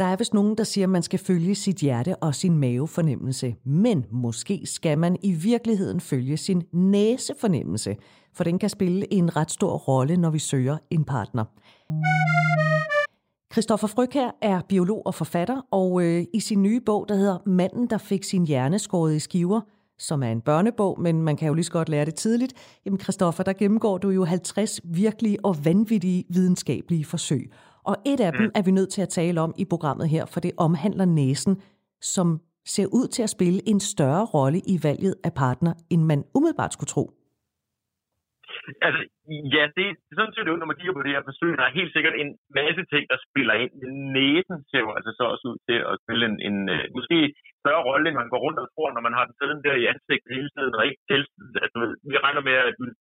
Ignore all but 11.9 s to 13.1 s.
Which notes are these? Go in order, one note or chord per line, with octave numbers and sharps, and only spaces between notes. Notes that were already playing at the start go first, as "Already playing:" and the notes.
Already playing: D#3
F#5
F5
D#5
D5